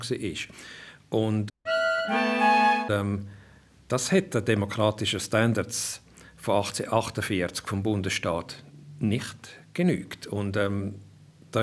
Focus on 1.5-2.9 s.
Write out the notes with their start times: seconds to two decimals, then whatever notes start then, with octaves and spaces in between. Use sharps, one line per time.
1.67 E5 F6 F#6
2.09 A3 B3 G5 A5
2.39 G#5